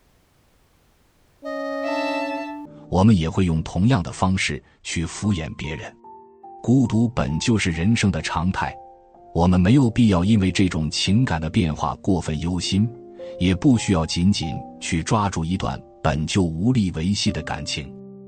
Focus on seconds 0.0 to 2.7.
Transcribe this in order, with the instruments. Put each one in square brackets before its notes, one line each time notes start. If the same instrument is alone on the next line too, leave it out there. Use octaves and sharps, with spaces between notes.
[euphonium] C#4 [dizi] D#5
[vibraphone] D4 [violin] E5 A5